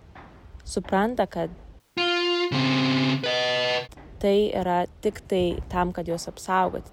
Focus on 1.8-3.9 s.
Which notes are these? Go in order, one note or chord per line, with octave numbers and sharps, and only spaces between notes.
F4
C#3 C4
B4 D#5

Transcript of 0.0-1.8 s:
supranta, kad